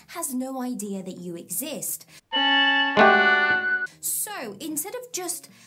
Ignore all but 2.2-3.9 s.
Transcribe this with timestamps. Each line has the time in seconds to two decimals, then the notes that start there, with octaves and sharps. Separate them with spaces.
2.33 C#4 A5 F#7
2.97 G#3 A3 D4 F#4 G4 F#6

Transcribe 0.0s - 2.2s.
has no idea that you exist.